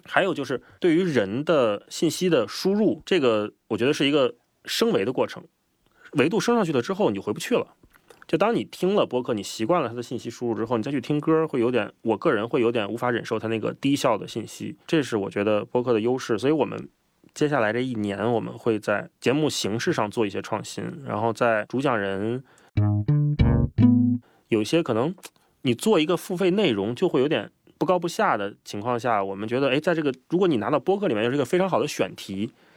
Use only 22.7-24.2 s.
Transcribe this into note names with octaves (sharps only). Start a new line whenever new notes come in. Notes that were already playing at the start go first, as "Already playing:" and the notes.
G#2
D3
F1 C#2 A#2
A2 A3 B3